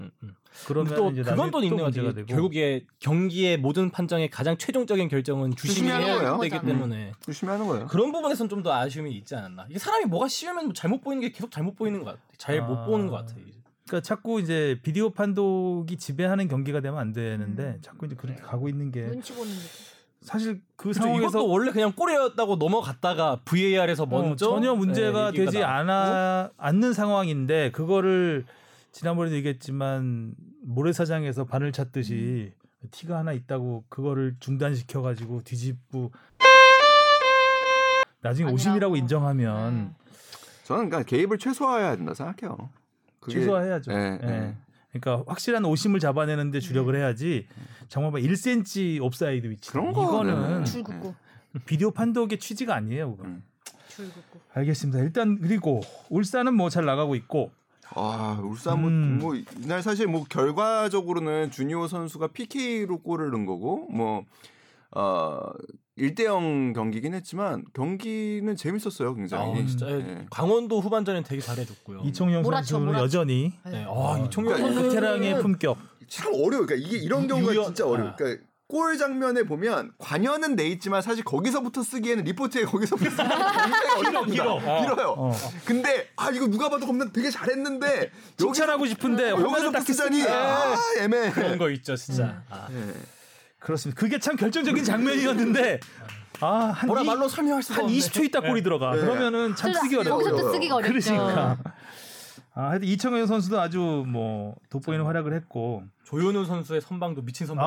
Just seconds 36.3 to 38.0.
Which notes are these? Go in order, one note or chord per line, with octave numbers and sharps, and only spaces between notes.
C5
D5
C5
C5